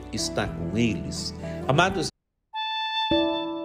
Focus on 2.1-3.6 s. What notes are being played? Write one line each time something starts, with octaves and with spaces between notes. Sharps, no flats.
A5
E4 D5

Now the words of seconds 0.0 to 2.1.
está com eles? Amados